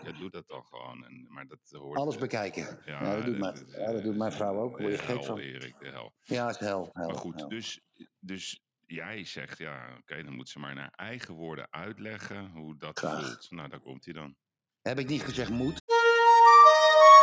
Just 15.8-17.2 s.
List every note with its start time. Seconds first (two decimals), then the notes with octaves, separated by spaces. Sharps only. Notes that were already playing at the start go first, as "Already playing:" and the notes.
15.89 A#4
16.25 A#5
16.45 D6
16.65 D#5
17.00 C#6